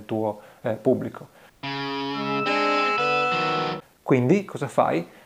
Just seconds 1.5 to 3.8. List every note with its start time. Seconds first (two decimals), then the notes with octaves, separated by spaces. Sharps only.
1.64 C#3
2.16 G#3 E6
2.46 G#3 C4 D4
2.98 D3 B3 B4
3.32 D#3 F3 F#3